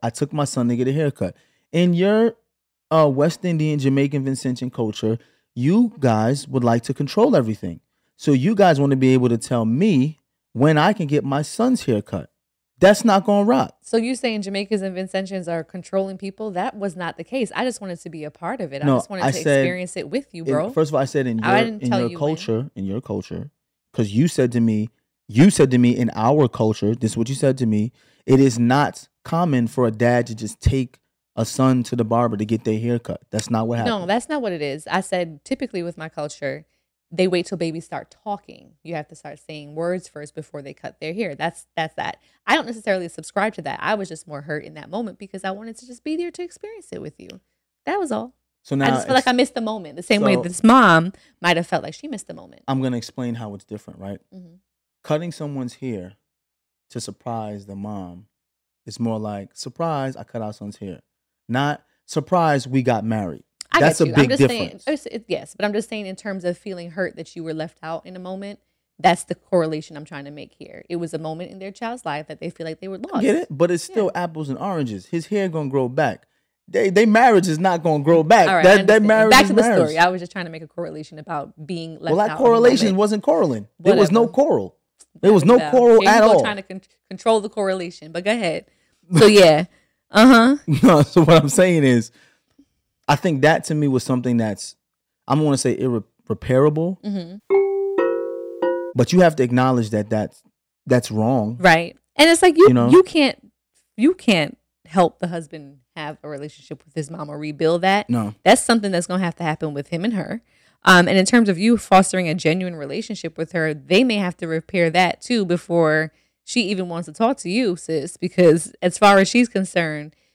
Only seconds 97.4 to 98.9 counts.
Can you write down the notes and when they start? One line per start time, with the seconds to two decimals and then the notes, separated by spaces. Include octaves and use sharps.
97.50 G4 G5
97.98 F4 A#4 C5 C#6
98.62 F4 C5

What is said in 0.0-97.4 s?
I took my son to get a haircut. In your uh, West Indian, Jamaican, Vincentian culture, you guys would like to control everything. So you guys want to be able to tell me when I can get my son's haircut. That's not going to rock. So you saying Jamaicans and Vincentians are controlling people? That was not the case. I just wanted to be a part of it. No, I just wanted I to said- experience it with you, bro. first of all, I said in your, in your you when. culture, in your culture, because you said to me, you said to me in our culture, this is what you said to me. It is not common for a dad to just take a son to the barber to get their haircut. That's not what happened. no, that's not what it is. I said typically with my culture, they wait till babies start talking. You have to start saying words first before they cut their hair. That's that's that. I don't necessarily subscribe to that. I was just more hurt in that moment because I wanted to just be there to experience it with you. That was all. so now I just feel like I missed the moment. The same way this mom might have felt like she missed the moment. I'm going to explain how it's different, right? Mhm. Cutting someone's hair to surprise the mom is more like surprise. I cut out someone's hair, not surprise. We got married. I That's a big I'm just difference. Oh, saying, it's- it- yes, but I'm just saying in terms of feeling hurt that you were left out in a moment. That's the correlation I'm trying to make here. It was a moment in their child's life that they feel like they were lost. Get it? But it's still apples and oranges. His hair gonna grow back. They they marriage is not gonna grow back. All right, that that marriage Back to the marriage. story. I was just trying to make a correlation about being left well, out. that in correlation wasn't correlating. There was no coral. There was no coral here at all. Trying to con- control the correlation, but go ahead. So yeah, uh huh. no, so what I'm saying is, I think that to me was something that's I don't want to say irreparable, Mhm.